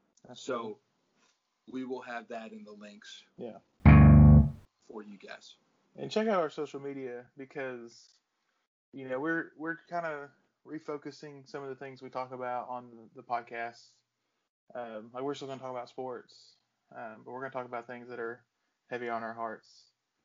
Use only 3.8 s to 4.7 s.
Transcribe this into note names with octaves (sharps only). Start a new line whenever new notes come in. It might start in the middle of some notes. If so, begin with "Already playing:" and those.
D2 G2 B2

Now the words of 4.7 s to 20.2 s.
For you guys. And check out our social media because you know we're we're kind of refocusing some of the things we talk about on the, the podcast. Um, like we're still going to talk about sports, um, but we're going to talk about things that are heavy on our hearts.